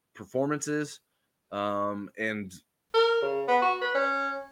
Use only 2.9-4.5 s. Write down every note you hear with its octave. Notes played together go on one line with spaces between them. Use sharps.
A#4
C#3
B3
F#4
B4
C#4